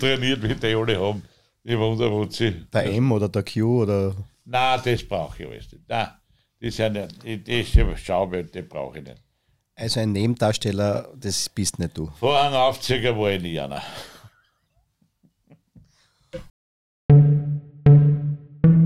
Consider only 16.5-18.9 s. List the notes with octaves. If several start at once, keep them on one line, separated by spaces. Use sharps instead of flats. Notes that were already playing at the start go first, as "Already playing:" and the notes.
D3
D3
E3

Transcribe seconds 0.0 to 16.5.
trainiert, wie die alle haben. Ich wundere, wo sie. Der M oder der Q oder. Nein, das brauche ich alles nicht. Nein, das ist ja nicht. Diese Schauwelt, die brauche ich nicht. Also ein Nebendarsteller, das bist nicht du. Vorhangaufzieher war ich nie einer.